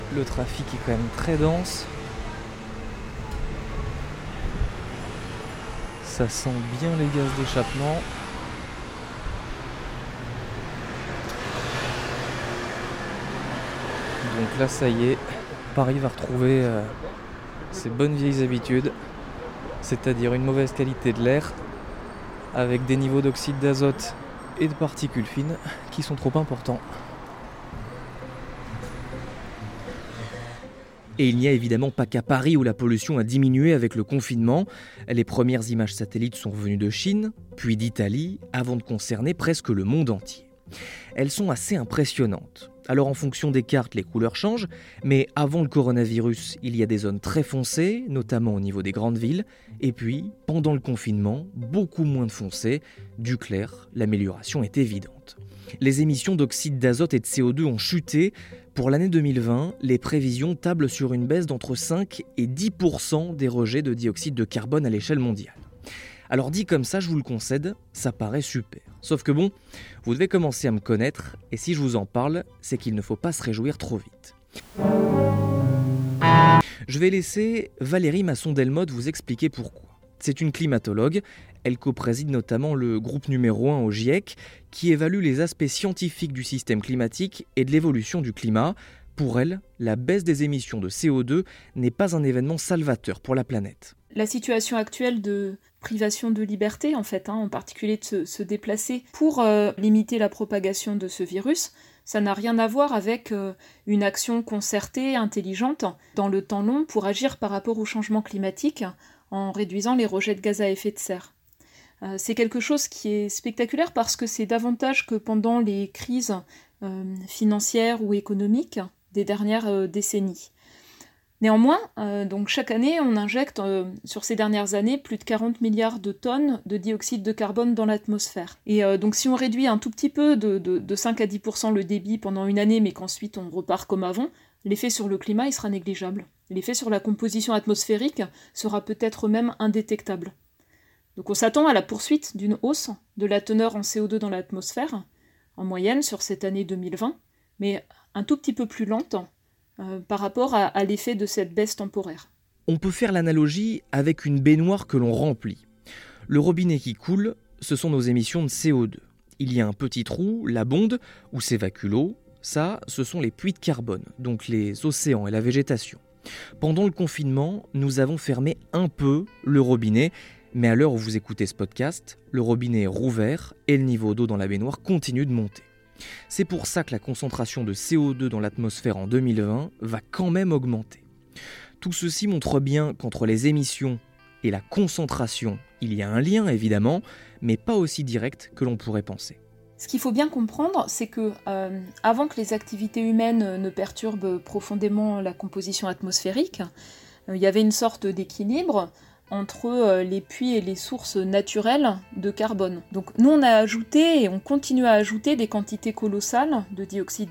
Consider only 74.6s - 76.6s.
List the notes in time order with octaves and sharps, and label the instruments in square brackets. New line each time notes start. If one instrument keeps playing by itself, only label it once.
[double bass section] D#3 G3 A3
G#1 C#4
C3
[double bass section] A#1 D#3 F#3 [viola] E3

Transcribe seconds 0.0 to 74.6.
Le trafic est quand même très dense. Ça sent bien les gaz d'échappement. Donc là, ça y est, Paris va retrouver euh, ses bonnes vieilles habitudes, c'est-à-dire une mauvaise qualité de l'air, avec des niveaux d'oxyde d'azote et de particules fines qui sont trop importants. Et il n'y a évidemment pas qu'à Paris où la pollution a diminué avec le confinement. Les premières images satellites sont venues de Chine, puis d'Italie, avant de concerner presque le monde entier. Elles sont assez impressionnantes. Alors en fonction des cartes, les couleurs changent, mais avant le coronavirus, il y a des zones très foncées, notamment au niveau des grandes villes, et puis, pendant le confinement, beaucoup moins de foncé, du clair, l'amélioration est évidente. Les émissions d'oxyde d'azote et de CO2 ont chuté. Pour l'année 2020, les prévisions tablent sur une baisse d'entre 5 et 10% des rejets de dioxyde de carbone à l'échelle mondiale. Alors dit comme ça, je vous le concède, ça paraît super. Sauf que bon, vous devez commencer à me connaître, et si je vous en parle, c'est qu'il ne faut pas se réjouir trop vite.